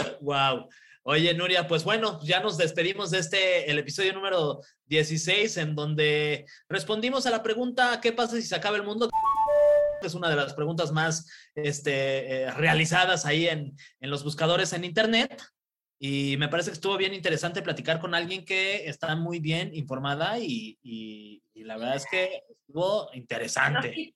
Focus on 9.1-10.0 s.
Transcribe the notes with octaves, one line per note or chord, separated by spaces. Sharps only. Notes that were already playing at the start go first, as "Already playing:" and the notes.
A5
C#6
A5
D5